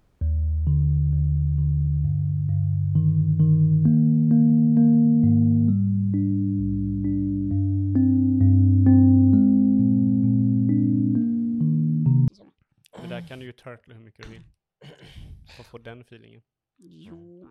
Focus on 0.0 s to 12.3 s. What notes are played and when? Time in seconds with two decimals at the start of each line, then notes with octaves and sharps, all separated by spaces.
0.21 D#2
0.67 D3
1.13 D#2
1.58 D3
2.04 G2
2.49 G2
2.95 D#3
3.40 D#3
3.85 A#3
4.31 A#3
4.77 A#3
5.23 G#2
5.68 G3
6.14 D4
6.59 A#1
7.05 D4
7.51 G2
7.95 C4
8.41 G2
8.87 C4
9.33 G#3
9.79 A#2
10.23 A#2
10.69 D4
11.15 A#3
11.61 D#3
12.06 C3